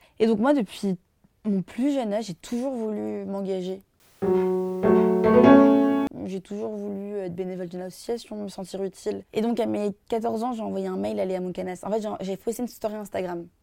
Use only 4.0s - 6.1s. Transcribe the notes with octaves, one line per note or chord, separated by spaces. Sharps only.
F#3
F#3 A3
A3
B3
A3 C#4